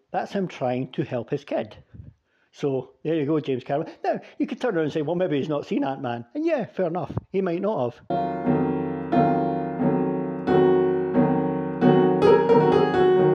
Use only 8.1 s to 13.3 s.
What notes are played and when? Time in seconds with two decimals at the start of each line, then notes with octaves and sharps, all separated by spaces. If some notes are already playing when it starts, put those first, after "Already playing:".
Already playing: F2 D#3 F#3 F4
8.45 F2 D#3 F#3
9.12 F2 D#3 F#3 F4
9.79 F2 D#3 F#3
10.47 F2 D#3 F#3 F#4
11.14 F2 D#3 F#3
11.81 F2 D#3 F#3 F#4
12.22 G#4
12.27 A#4
12.49 F2 D#3 F#3 A#4
12.60 F#4
12.72 G#4
12.94 F#4
13.16 D#3 F#3